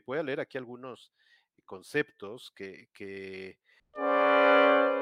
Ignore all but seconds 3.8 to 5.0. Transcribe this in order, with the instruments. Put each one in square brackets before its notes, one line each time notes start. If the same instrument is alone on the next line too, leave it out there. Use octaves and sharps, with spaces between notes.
[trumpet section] C#4 G#4 B4 C5 D5 F#5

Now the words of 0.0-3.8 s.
Voy a leer aquí algunos conceptos que, que